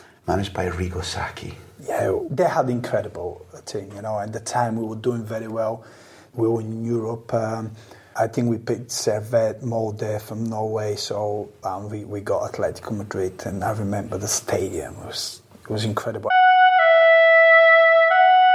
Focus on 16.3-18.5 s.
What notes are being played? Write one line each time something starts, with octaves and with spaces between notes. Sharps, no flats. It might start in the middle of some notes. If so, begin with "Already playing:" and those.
Already playing: F#5
F#5
E5
F#5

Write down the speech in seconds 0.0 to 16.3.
managed by Arrigo Sacchi. Yeah, they had incredible team. You know, at the time we were doing very well. We were in Europe. Um, I think we picked Servet Molde from Norway, so um, we, we got Atletico Madrid, and I remember the stadium was it was incredible.